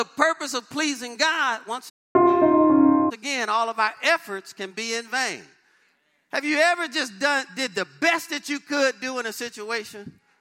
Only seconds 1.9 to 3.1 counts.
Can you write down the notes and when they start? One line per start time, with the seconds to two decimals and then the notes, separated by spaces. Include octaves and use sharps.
2.15 F4
2.41 D#4
2.70 C#4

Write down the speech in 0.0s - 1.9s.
purpose of pleasing God, once